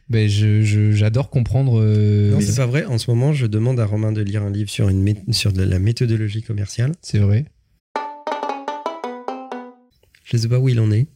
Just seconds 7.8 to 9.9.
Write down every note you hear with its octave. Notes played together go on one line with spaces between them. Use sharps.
D4
D#4
D4
D4
C#4
D4
E4
B3
C4
B3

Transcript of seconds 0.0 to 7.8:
Ben, je, je- j'adore comprendre. euh, Non, c'est pas vrai. En ce moment, je demande à Romain de lire un livre sur, une mé- sur de la méthodologie commerciale. c'est vrai.